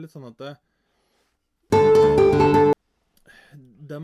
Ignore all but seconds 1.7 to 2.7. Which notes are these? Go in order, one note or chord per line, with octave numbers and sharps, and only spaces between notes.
D3 A4
A4
D2
G4
D3
A4
A4